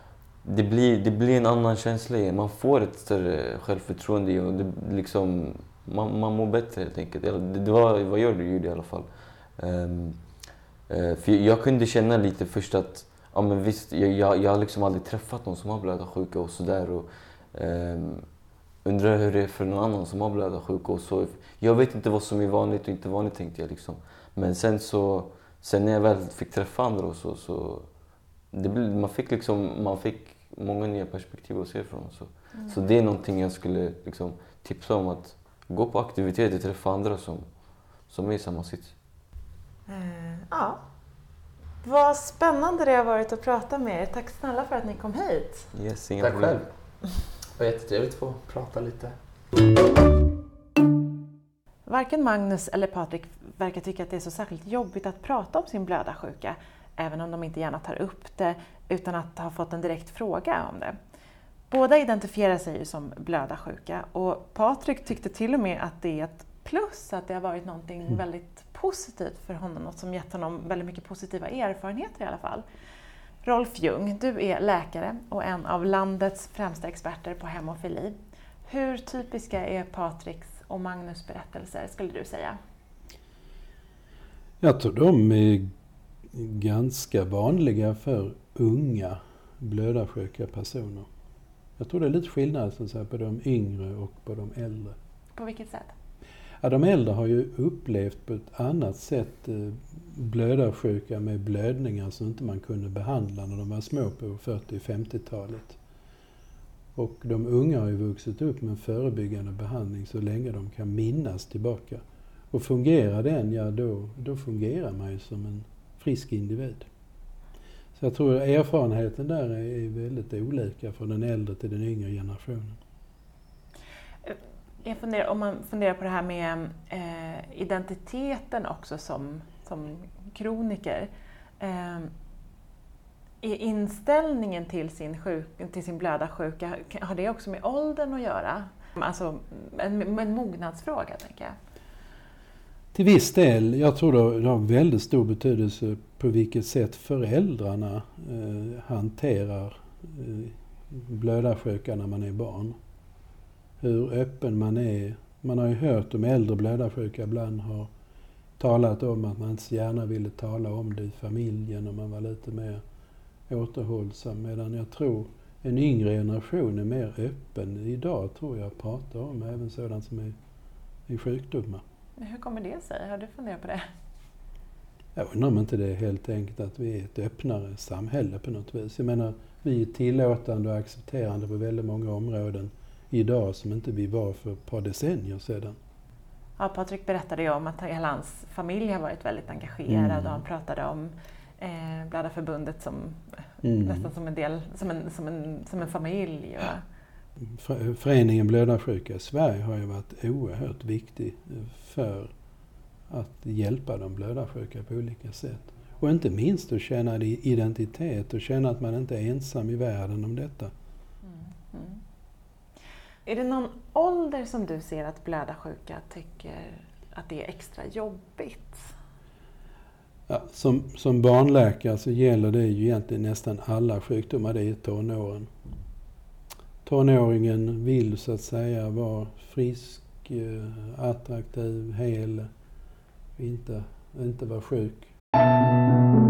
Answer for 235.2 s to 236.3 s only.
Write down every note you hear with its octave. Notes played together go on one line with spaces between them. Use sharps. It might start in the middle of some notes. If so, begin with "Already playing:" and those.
B2 E5 A5
B2
B2
A3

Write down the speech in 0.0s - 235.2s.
Det blir, det blir en annan känsla igen. Man får ett större självförtroende igen och det liksom, man, man mår bättre helt enkelt. Det, det var vad jag gjorde i alla fall. Um, uh, för jag, jag kunde känna lite först att, ja men visst, jag, jag, jag har liksom aldrig träffat någon som har blödarsjuka och sådär. Um, undrar hur det är för någon annan som har blödarsjuka och så. Jag vet inte vad som är vanligt och inte vanligt tänkte jag liksom. Men sen så, sen när jag väl fick träffa andra och så, så det blev, man fick liksom, man fick många nya perspektiv att se från. Så, Mm. så det är någonting jag skulle liksom tipsa om att gå på aktiviteter, träffa andra som, som är i samma sits. Eh, ja. Vad spännande det har varit att prata med er. Tack snälla för att ni kom hit. Yes, inga Tack problem. själv. Det var jättetrevligt att få prata lite. Varken Magnus eller Patrik verkar tycka att det är så särskilt jobbigt att prata om sin blödarsjuka, även om de inte gärna tar upp det utan att ha fått en direkt fråga om det. Båda identifierar sig ju som blödarsjuka och Patrik tyckte till och med att det är ett plus att det har varit någonting väldigt positivt för honom, något som gett honom väldigt mycket positiva erfarenheter i alla fall. Rolf Ljung, du är läkare och en av landets främsta experter på hemofili. Hur typiska är Patriks och Magnus berättelser skulle du säga? Jag tror de är ganska vanliga för unga blödarsjuka personer. Jag tror det är lite skillnad så att säga, på de yngre och på de äldre. På vilket sätt? Ja, de äldre har ju upplevt på ett annat sätt eh, blödarsjuka med blödningar som inte man kunde behandla när de var små på 40-50-talet. Och de unga har ju vuxit upp med förebyggande behandling så länge de kan minnas tillbaka. Och fungerar den, ja då, då fungerar man ju som en frisk individ. Så jag tror erfarenheten där är väldigt olika från den äldre till den yngre generationen. Eh, jag funderar, om man funderar på det här med eh, identiteten också som, som kroniker. Eh, är inställningen till sin, sjuk, till sin blödarsjuka, har det också med åldern att göra? Alltså en, en mognadsfråga, tänker jag. Till viss del. Jag tror det har väldigt stor betydelse på vilket sätt föräldrarna eh, hanterar eh, blödarsjuka när man är barn. Hur öppen man är. Man har ju hört om äldre blödarsjuka ibland har talat om att man inte så gärna ville tala om det i familjen och man var lite mer återhållsam. Medan jag tror en yngre generation är mer öppen idag tror jag pratar om även sådant som är, är sjukdomar. Hur kommer det sig? Har du funderat på det? Jag undrar om inte det är helt enkelt att vi är ett öppnare samhälle på något vis. Jag menar, vi är tillåtande och accepterande på väldigt många områden idag som inte vi var för ett par decennier sedan. Ja, Patrik berättade ju om att hela hans familj har varit väldigt engagerad Mm. och han pratade om eh, Blödarförbundet som Mm. nästan som en, del, som en, som en, som en familj. För- Föreningen Blödarsjuka i Sverige har ju varit oerhört viktig för att hjälpa de blödarsjuka på olika sätt. Och inte minst att känna identitet och känna att man inte är ensam i världen om detta. Mm. Är det någon ålder som du ser att blödarsjuka tycker att det är extra jobbigt? Ja, som, som barnläkare så gäller det ju egentligen nästan alla sjukdomar, det är tonåren. Tonåringen vill så att säga vara frisk, eh, attraktiv, hel, inte, inte vara sjuk.